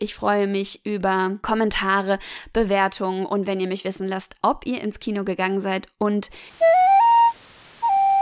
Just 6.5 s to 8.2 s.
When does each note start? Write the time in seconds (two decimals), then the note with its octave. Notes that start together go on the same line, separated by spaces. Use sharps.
6.61 E5
6.74 F#5
6.87 G5
7.00 A#5
7.83 A#5
7.89 G5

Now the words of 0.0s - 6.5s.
Ich freue mich über Kommentare, Bewertungen und wenn ihr mich wissen lasst, ob ihr ins Kino gegangen seid und